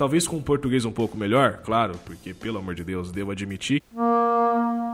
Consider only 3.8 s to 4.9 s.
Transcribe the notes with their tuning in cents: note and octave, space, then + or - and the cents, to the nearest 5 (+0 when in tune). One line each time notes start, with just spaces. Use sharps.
A#3 +10